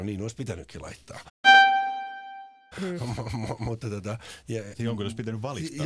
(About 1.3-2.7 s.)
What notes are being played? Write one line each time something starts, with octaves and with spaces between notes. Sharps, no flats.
G5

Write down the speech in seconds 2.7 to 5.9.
Mm. mutta tota, ja, Jonkun olisi pitänyt valistaa.